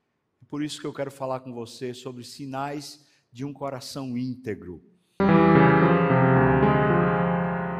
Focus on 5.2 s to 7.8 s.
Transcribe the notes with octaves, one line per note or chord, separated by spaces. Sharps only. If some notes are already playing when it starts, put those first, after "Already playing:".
Already playing: F2 C#3 G3
E3
C#3
F3
C3
D2
G#3
F3